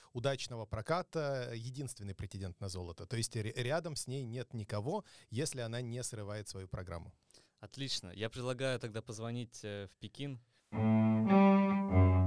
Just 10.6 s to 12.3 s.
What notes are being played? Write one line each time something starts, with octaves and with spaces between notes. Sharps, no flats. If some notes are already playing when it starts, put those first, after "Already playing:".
A2
G3
F#2